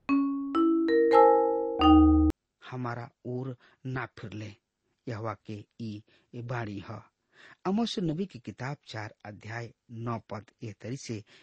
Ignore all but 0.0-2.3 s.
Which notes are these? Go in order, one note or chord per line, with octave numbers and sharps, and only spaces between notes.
C#4
E4
A#4
A#4 C5 G#5 A5 E6
D#2 D#4 G5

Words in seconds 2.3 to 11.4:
हमारा ओर ना फिरले। यहवा के ई बाड़ी है। अमोस नबी की किताब चार अध्याय नौ पद ए तरी से